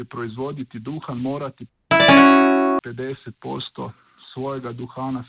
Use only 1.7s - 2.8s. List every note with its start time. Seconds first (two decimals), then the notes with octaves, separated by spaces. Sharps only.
1.91 E4
2.00 D5
2.08 C#4
2.17 F#4